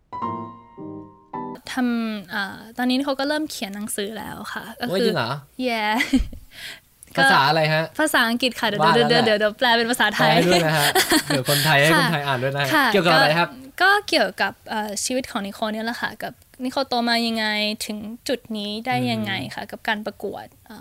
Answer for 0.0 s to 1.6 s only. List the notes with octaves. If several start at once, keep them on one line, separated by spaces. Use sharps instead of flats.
B5
A2 F3 A#3 A#5 C6
G#2 D#3 G3
D#3 G3 B3 A5 B5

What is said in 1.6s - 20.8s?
ทำอ่าตอนนี้นิโคลก็เริ่มเขียนหนังสือแล้วค่ะ ก็โอ้ยจริงเหรอ yeah ภาษาอะไรฮะ ภาษาอังกฤษค่ะ เดี๋ยวว่าเดี๋ยวแล้วเดี๋ยวแหละเดี๋ยวแปลเป็นภาษาไทแปลยให้ด้วยนะฮะเดี๋ยวคนไทยให้คนไทยอ่านด้วยนะฮะค่ะเกี่ยวกับอะไรครับก็เกี่ยวกับเอ่อชีวิตของนิโคลเนี่ยแหละค่ะ กับนิโคโตมายังไงถึงจุดนี้ได้ยังไงค่ะกับการประกวด